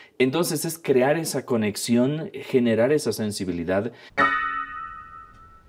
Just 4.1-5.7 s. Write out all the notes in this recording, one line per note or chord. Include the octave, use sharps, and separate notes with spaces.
D#6 E6 F#6 A6 A#6 C#7